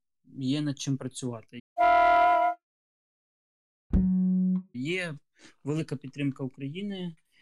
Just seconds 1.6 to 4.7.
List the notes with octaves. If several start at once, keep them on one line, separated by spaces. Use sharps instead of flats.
E4 E5 F5 B5
F#3